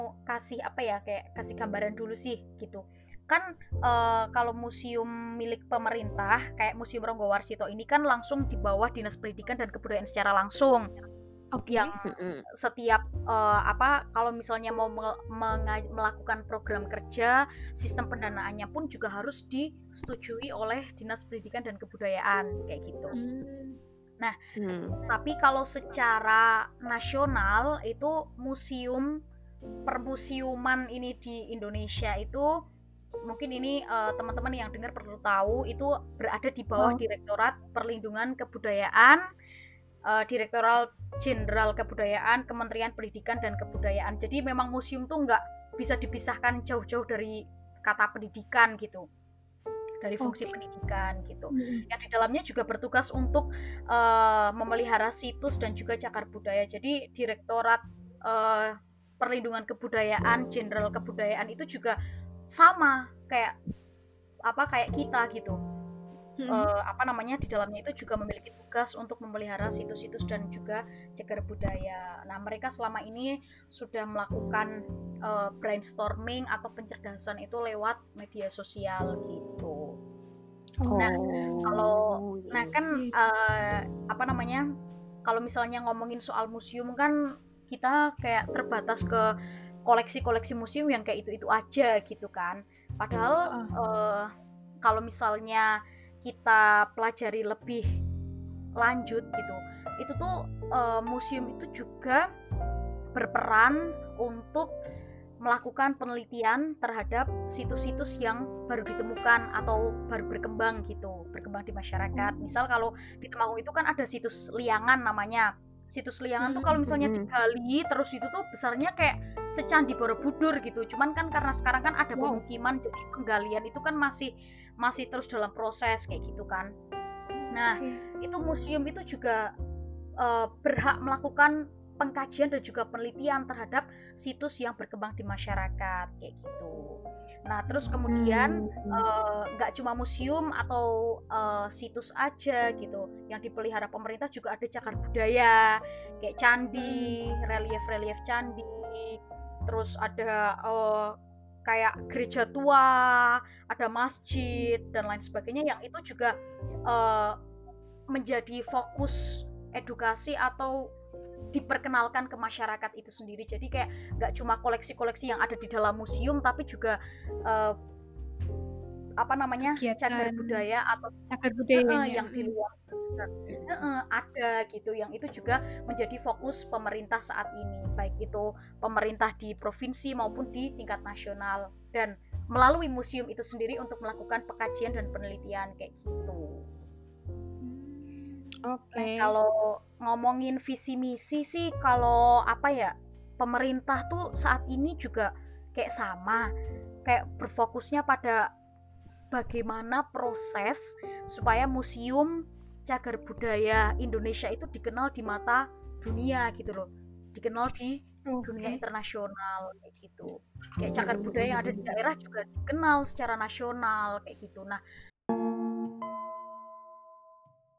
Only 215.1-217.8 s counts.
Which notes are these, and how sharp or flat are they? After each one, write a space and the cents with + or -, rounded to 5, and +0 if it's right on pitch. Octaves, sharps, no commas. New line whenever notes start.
A#3 -40 F4 +0 G#5 +40
E5 -30 C6 -45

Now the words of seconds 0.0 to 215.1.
kasih apa ya kayak kasih gambaran dulu sih gitu. Kan uh, kalau museum milik pemerintah kayak Museum Ronggowarsito ini kan langsung di bawah Dinas Pendidikan dan Kebudayaan secara langsung. Okay. Yang setiap uh, apa kalau misalnya mau melakukan program kerja, sistem pendanaannya pun juga harus disetujui oleh Dinas Pendidikan dan Kebudayaan kayak gitu. Hmm Nah, hmm. tapi kalau secara nasional itu museum permusiuman ini di Indonesia itu mungkin ini uh, teman-teman yang dengar perlu tahu itu berada di bawah oh. Direktorat Perlindungan Kebudayaan, uh, Direktorat Jenderal Kebudayaan, Kementerian Pendidikan dan Kebudayaan. Jadi memang museum tuh nggak bisa dipisahkan jauh-jauh dari kata pendidikan gitu. Dari fungsi okay. pendidikan gitu. Hmm. Yang di dalamnya juga bertugas untuk uh, memelihara situs dan juga cagar budaya. Jadi Direktorat uh, Perlindungan Kebudayaan, Jenderal Kebudayaan itu juga sama kayak apa kayak kita gitu hmm. uh, apa namanya di dalamnya itu juga memiliki tugas untuk memelihara situs-situs dan juga cagar budaya. Nah mereka selama ini sudah melakukan uh, brainstorming atau pencerdasan itu lewat media sosial gitu. Oh. Nah kalau iya, nah kan uh, apa namanya kalau misalnya ngomongin soal museum kan kita kayak terbatas ke koleksi-koleksi museum yang kayak itu itu aja gitu kan. Padahal uh, kalau misalnya kita pelajari lebih lanjut gitu. Itu tuh uh, museum itu juga berperan untuk melakukan penelitian terhadap situs-situs yang baru ditemukan atau baru berkembang gitu berkembang di masyarakat. Misal kalau di Temanggung itu kan ada situs liangan namanya situs liangan tuh kalau misalnya digali terus itu tuh besarnya kayak secandi Borobudur gitu. Cuman kan karena sekarang kan ada pemukiman jadi penggalian itu kan masih masih terus dalam proses kayak gitu kan. Nah itu museum itu juga uh, berhak melakukan pengkajian dan juga penelitian terhadap situs yang berkembang di masyarakat kayak gitu. Nah terus kemudian hmm. Eh, nggak hmm. uh, cuma museum atau uh, situs aja gitu, yang dipelihara pemerintah juga ada cagar budaya kayak candi, hmm. relief-relief candi, terus ada uh, kayak gereja tua, ada masjid dan lain sebagainya yang itu juga uh, menjadi fokus edukasi atau diperkenalkan ke masyarakat itu sendiri. Jadi kayak nggak cuma koleksi-koleksi yang ada di dalam museum tapi juga uh, apa namanya Kegiatan. cagar budaya atau cagar budaya uh, yang di luar uh, ada gitu. Yang itu juga menjadi fokus pemerintah saat ini. Baik itu pemerintah di provinsi maupun di tingkat nasional. Dan melalui museum itu sendiri untuk melakukan pengkajian dan penelitian kayak gitu. Oke. Okay. Nah, kalau ngomongin visi misi sih kalau apa ya pemerintah tuh saat ini juga kayak sama kayak berfokusnya pada bagaimana proses supaya museum cagar budaya Indonesia itu dikenal di mata dunia gitu loh dikenal di okay. dunia internasional kayak gitu kayak cagar budaya yang ada di daerah juga dikenal secara nasional kayak gitu nah